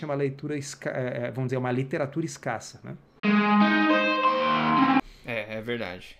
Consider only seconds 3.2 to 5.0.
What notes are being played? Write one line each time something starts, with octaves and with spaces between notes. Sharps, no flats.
G#3
D#4
C5
D#2 C6
C4 C#4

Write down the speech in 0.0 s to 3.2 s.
é uma leitura, é, é, vamos dizer, uma literatura escassa, né?